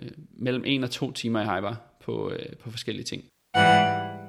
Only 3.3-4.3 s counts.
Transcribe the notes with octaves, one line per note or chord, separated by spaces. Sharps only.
G#2 E3 G3 F#5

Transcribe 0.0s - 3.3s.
mellem en og to timer i hyper på, uh, på forskellige ting.